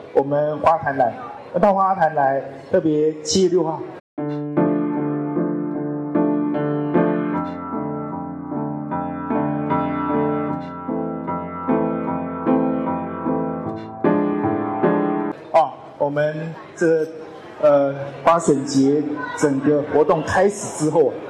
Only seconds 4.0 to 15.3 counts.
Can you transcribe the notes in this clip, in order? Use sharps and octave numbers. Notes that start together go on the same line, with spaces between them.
D3
F3 A3 D4
D3
F3 A3 D4
D3
F3 A3 D4
D3
F3 A3 D4
F2
D3 A3
F2
D3 A3
F2
D3 A3
F2
D3 A3
F2
E3 A3 C4
F2
E3 A3 C4
F2
E3 A3 C4
F2
E3 A3 C4
A2
F3 G#3 D4
A2
F3 G#3 D4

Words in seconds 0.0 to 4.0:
我们花坛来。到花坛来，特别七月六号